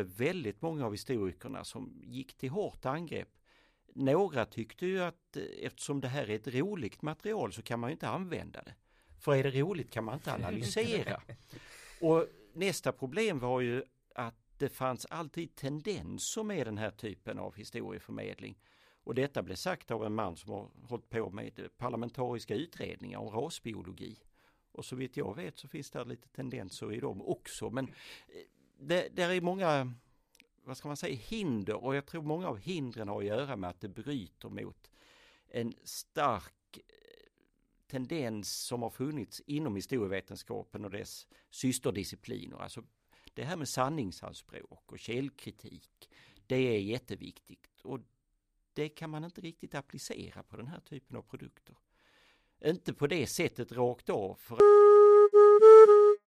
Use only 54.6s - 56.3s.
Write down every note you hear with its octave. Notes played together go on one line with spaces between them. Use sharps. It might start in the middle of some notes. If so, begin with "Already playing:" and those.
Already playing: G#4
G#4
A4
G#4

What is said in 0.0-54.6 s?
väldigt många av historikerna som gick till hårt angrepp några tyckte ju att eh, eftersom det här är ett roligt material så kan man inte använda det. För är det roligt kan man inte analysera. Och nästa problem var ju att det fanns alltid tendenser med den här typen av historieförmedling. Och detta blev sagt av en man som har hållit på med parlamentariska utredningar om rasbiologi. Och så vitt jag vet så finns det lite tendenser i dem också. Men eh, det, där är många vad ska man säga, hinder och jag tror många av hindren har att göra med att det bryter mot en stark eh, tendens som har funnits inom historievetenskapen och dess systerdiscipliner. Alltså det här med sanningsanspråk och källkritik, det är jätteviktigt och det kan man inte riktigt applicera på den här typen av produkter. Inte på det sättet rakt av för